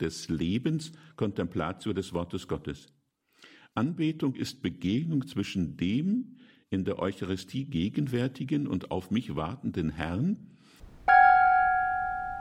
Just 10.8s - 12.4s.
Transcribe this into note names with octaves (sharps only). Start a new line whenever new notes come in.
F#5 G5 F6 G#6